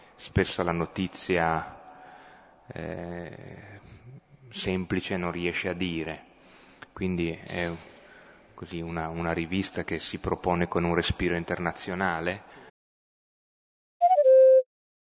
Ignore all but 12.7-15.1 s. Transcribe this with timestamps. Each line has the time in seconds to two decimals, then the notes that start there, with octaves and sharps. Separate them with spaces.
14.02 F5
14.09 F#5
14.17 D5
14.24 C5